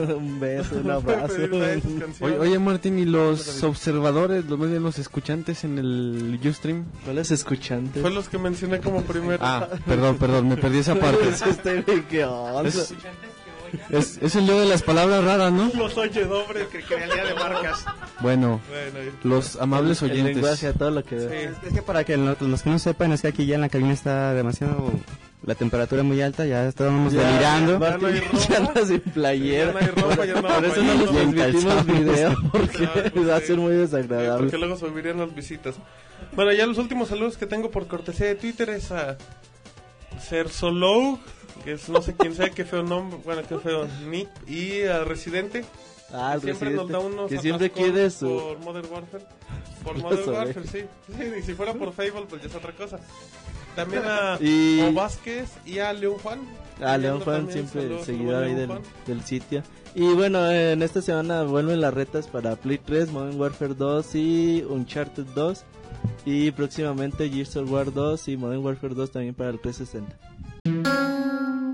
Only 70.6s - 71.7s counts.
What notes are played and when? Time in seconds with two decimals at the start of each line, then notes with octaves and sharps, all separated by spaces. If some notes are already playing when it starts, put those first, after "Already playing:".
70.65 E3
70.85 C4 C#4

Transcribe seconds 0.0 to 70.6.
un beso, un abrazo. Oye, oye, Martín, ¿y los observadores, los los escuchantes en el Ustream? ¿Cuáles escuchantes? Fue los que mencioné como primero. Ah, perdón, perdón, me perdí esa parte. ¿qué onda? Es, es, es el día de las palabras raras, ¿no? Los oye doble. que el día de marcas. Bueno, Bueno, los amables el oyentes. lenguaje, a todo lo que Sí. Es que para que lo- los que no sepan, es que aquí ya en la cabina está demasiado. La temperatura muy alta, ya estábamos Ya, delirando. Ya no hay Martín, ropa. ya sin playera. Ya no hay ropa, ya no Por eso no. Bien transmitimos video, porque pues va a ser muy Sí, desagradable. porque luego subirían las visitas. Bueno, ya los últimos saludos que tengo por cortesía de Twitter es a Ser Solo, que es no sé quién sea, qué feo nombre, bueno, qué feo nick, y a Residente, Ah, el siempre nos da unos que siempre quiere su... por Modern Warfare. Por Modern. Warfare, sí. sí. Y si fuera por Fable, pues ya es otra cosa. También a Y- O Vázquez y a León Juan. Ah, León Pidiendo Juan, siempre al seguidor ahí León del, del sitio. Y bueno, en esta semana vuelven las retas para Play 3, Modern Warfare 2 y Uncharted 2. Y próximamente Gears of War 2 y Modern Warfare 2 también para el 360.